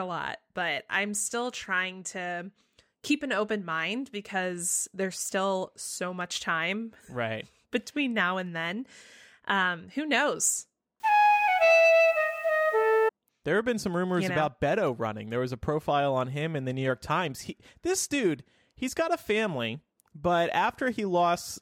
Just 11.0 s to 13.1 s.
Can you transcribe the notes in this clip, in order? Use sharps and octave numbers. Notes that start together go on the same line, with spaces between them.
A5
G#5
F#5
E5
D#5
E5
D#5
A4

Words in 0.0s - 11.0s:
lot, but I'm still trying to keep an open mind because there's still so much time Right. between now and then. Um, who knows?